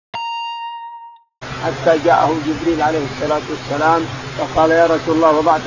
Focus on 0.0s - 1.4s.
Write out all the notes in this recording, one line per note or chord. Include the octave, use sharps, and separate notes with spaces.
A#5